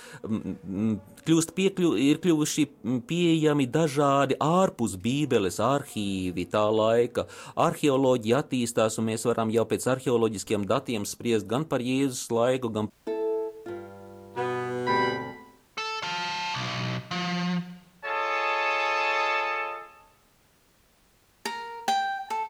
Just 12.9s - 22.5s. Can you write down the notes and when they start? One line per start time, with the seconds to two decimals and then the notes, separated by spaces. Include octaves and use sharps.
13.07 E4 A4
13.66 G2 F4
14.36 B2 B3
14.87 D2 G#2 G3 C4 B5
15.78 A4
16.03 F5 A5
16.54 B1
17.11 F3
18.05 F4 G#4 A4 C#5 D#5 A5
21.45 A#4
21.88 G5
22.30 A4